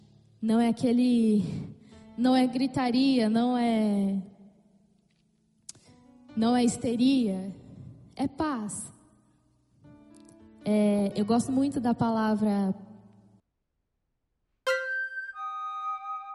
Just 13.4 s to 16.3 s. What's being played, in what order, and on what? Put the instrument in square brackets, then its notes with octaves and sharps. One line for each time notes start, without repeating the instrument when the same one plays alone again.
[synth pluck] C5 F6 B6 [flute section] G6
[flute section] G5 D#6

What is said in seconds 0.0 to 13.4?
Não é aquele. Não é gritaria, não é. Não é histeria. É paz. É, eu gosto muito da palavra